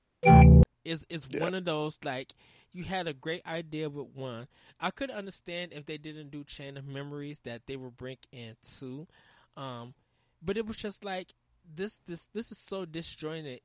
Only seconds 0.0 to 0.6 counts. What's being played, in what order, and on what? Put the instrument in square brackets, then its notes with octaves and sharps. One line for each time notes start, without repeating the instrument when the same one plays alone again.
[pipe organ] D2 C3 E3 G5